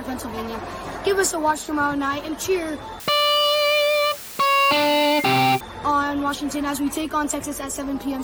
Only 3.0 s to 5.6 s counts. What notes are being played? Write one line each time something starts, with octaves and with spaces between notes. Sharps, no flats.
D5
C#5
D4
C3 G4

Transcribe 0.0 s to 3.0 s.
Pennsylvania. Give us a watch tomorrow night and cheer